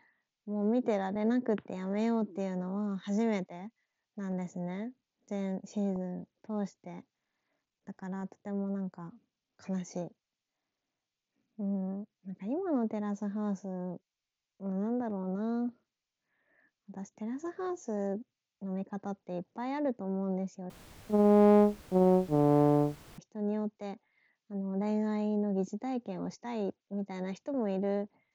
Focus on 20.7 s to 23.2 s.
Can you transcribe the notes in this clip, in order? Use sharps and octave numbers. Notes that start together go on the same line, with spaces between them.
G#3
F#3
D3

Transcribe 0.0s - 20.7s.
もう見てられなくってやめようっていうのは初めてなんですね。全シーズン通して。だからとてもなんか悲しい。うん。なんか今のテラスハウス、なんだろうな。私テラスハウスの見方っていっぱいあると思うんですよ。